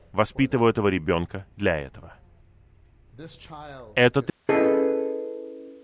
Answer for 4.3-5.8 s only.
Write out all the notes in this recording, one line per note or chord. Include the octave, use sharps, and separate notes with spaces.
C#4 E4 G#4 A4 B4 D#5